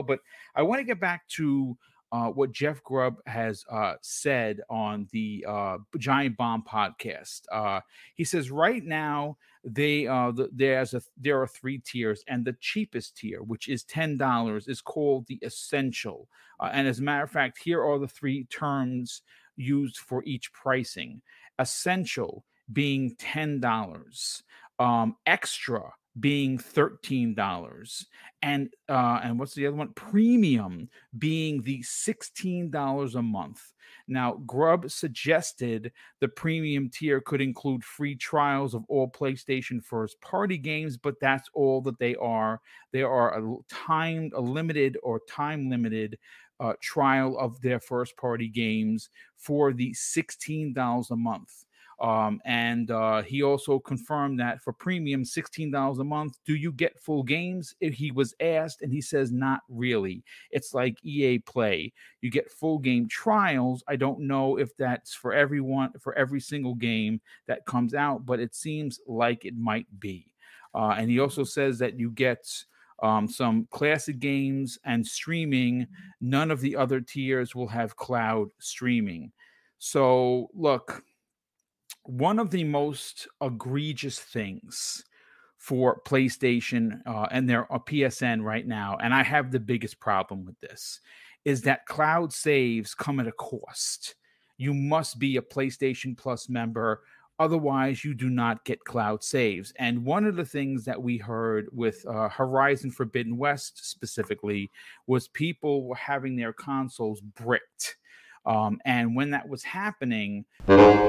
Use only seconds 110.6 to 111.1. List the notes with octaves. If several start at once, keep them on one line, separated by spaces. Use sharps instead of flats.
G2
G#2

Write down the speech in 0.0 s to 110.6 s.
But I want to get back to uh, what Jeff Grubb has uh, said on the uh, Giant Bomb podcast. Uh, he says right now they uh, the, there's a there are three tiers, and the cheapest tier, which is ten dollars, is called the Essential. Uh, and as a matter of fact, here are the three terms used for each pricing: Essential being ten dollars, um, Extra being $13 and uh and what's the other one? Premium being the $16 a month. Now Grubb suggested the premium tier could include free trials of all playstation first party games but that's all that they are. They are a timed a limited or time limited uh, trial of their first party games for the $16 a month um, and uh, he also confirmed that for premium, $16 a month, do you get full games? He was asked, and he says, not really. It's like EA Play. You get full game trials. I don't know if that's for everyone, for every single game that comes out, but it seems like it might be. Uh, and he also says that you get um, some classic games and streaming. None of the other tiers will have cloud streaming. So, look, one of the most egregious things for PlayStation uh, and their uh, PSN right now, and I have the biggest problem with this, is that cloud saves come at a cost. You must be a PlayStation Plus member. Otherwise, you do not get cloud saves. And one of the things that we heard with uh, Horizon Forbidden West specifically was people were having their consoles bricked. Um, and when that was happening,